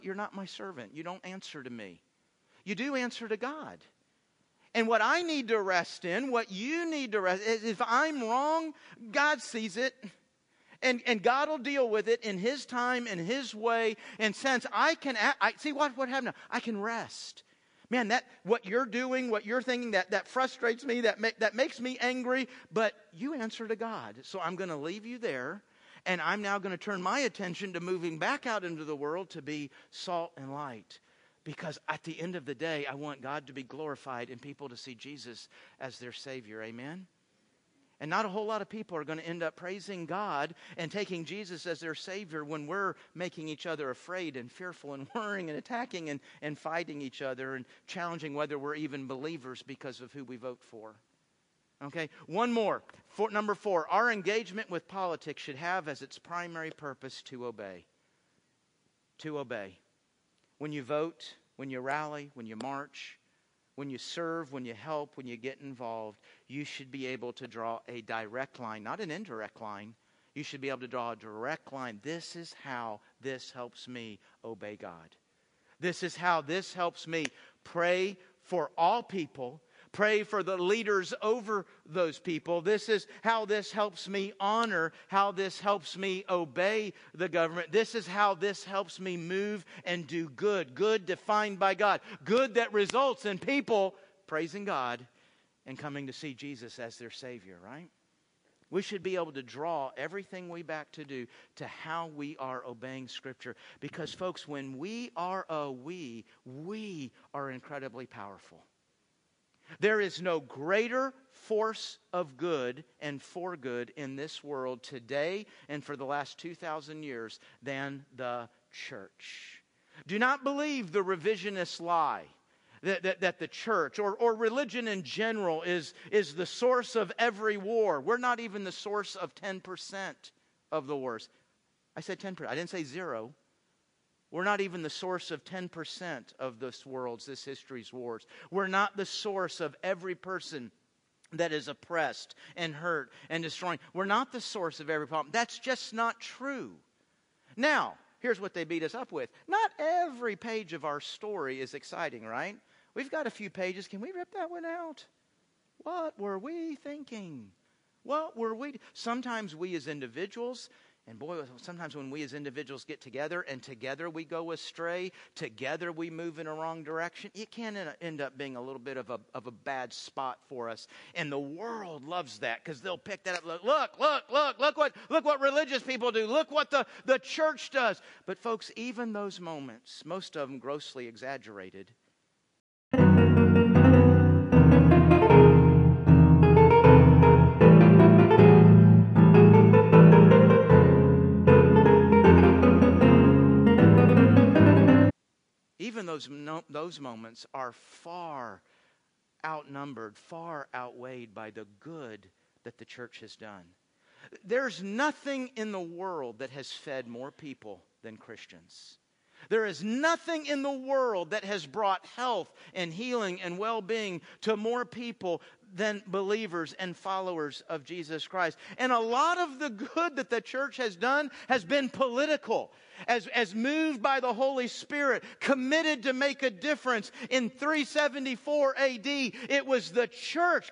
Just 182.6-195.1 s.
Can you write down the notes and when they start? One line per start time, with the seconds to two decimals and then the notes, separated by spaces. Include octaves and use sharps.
182.94 C4
182.98 F#2 D#3 F#3 B3
183.18 A#3
183.37 A#3
183.56 A#3
183.75 F#2 D#3 F#3 B3
183.84 C4
183.93 B3
184.52 E2 C3 D#3 B3
184.71 B3 C#4
184.91 D#4 F4
185.11 D#4 F4
185.22 A4
185.30 E2 C3 D#3 G#4 A#4
186.07 E2 C3 D#3
186.43 G#4
186.57 A4
186.71 A#4
186.84 E2 C3 D#3 A4 B4
187.22 G#4 A#4
187.61 A2 E3 G3 A4 B4
187.81 F4 G4
187.99 E4 F#4
188.18 F4 G4
188.31 A4
188.38 A2 E3 G3 F#4 G#4
189.15 A2 E3 G3
189.34 F#4 G#4
189.53 G4 A4
189.73 A4 B4
189.92 A2 E3 G3 A4 B4
190.12 G#4 A#4
190.31 A#4 C5
190.50 A#4 C5
190.70 F2 C#3 F3 G#3 A4 B4
191.47 F2 C#3 F3 G#3 A4 B4
191.76 A4
191.86 G#4 A#4
192.12 A#4
192.24 F2 C#3 F3 G#3 G4 A4
192.38 G#4
192.43 F4 G4
192.63 B3 C#4
192.82 B3 C#4
193.01 F2 C#3 F3 G#3 A#3 C4
193.67 A#3
193.78 G#2 E3 G3 B3
193.98 B3
194.09 B3
194.17 A#3 C4
194.36 B3 C#4
194.55 G#2 E3 G3 D#4
194.66 D4
194.77 C#4
194.88 C4 D4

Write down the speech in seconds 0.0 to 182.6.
You're not my servant. You don't answer to me. You do answer to God. And what I need to rest in, what you need to rest, if I'm wrong, God sees it. And, and God will deal with it in His time, in His way, and since I can, I, see what, what happened? I can rest. Man, that, what you're doing, what you're thinking, that, that frustrates me, that, that makes me angry, but you answer to God. So I'm going to leave you there, and I'm now going to turn my attention to moving back out into the world to be salt and light. Because at the end of the day, I want God to be glorified and people to see Jesus as their Savior. Amen? And not a whole lot of people are going to end up praising God and taking Jesus as their Savior when we're making each other afraid and fearful and worrying and attacking and, and fighting each other and challenging whether we're even believers because of who we vote for. Okay, one more. For, number four, our engagement with politics should have as its primary purpose to obey. To obey. When you vote, when you rally, when you march, when you serve, when you help, when you get involved, you should be able to draw a direct line, not an indirect line. You should be able to draw a direct line. This is how this helps me obey God. This is how this helps me pray for all people pray for the leaders over those people. This is how this helps me honor, how this helps me obey the government. This is how this helps me move and do good. Good defined by God. Good that results in people praising God and coming to see Jesus as their Savior, right? We should be able to draw everything we back to do to how we are obeying Scripture. Because, folks, when we are a we, we are incredibly powerful. There is no greater force of good and for good in this world today and for the last 2,000 years than the church. Do not believe the revisionist lie. That, that, that, the church or, or religion in general is, is the source of every war. We're not even the source of 10% of the wars. I said 10%. I didn't say zero. We're not even the source of 10% of this world's, this history's wars. We're not the source of every person that is oppressed and hurt and destroying. We're not the source of every problem. That's just not true. Now, here's what they beat us up with. Not every page of our story is exciting, right? We've got a few pages. Can we rip that one out? What were we thinking? What were we? Sometimes we as individuals and boy, sometimes when we as individuals get together and together we go astray, together we move in a wrong direction, it can end up being a little bit of a, of a bad spot for us. And the world loves that because they'll pick that up. Look, look, look, look, what, look what religious people do. Look what the, the church does. But folks, even those moments, most of them grossly exaggerated,